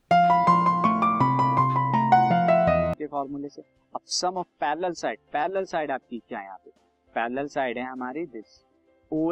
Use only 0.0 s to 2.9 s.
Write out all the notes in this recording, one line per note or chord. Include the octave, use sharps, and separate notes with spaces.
F3 F5
B5
F3 C6
C6
A3 C#6
D6
C3 B5
B5
C3 C6
B5
A3 A#5
F#5
F3 F5
E5
E2 D#5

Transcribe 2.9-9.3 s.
के फॉर्मूले से। अब sum of parallel side parallel side आपकी क्या है यहाँ पे? पैरेलल साइड है हमारी this O